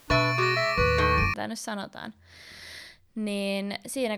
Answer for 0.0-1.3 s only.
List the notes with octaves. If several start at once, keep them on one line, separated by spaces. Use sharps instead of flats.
B2 D4 B4 E5 C#6 A6 D7
G#3 F#4 D6 A#6
E5
D#2 A2 B4 C#6
D#3 A3
F#1 C4 D7 D#7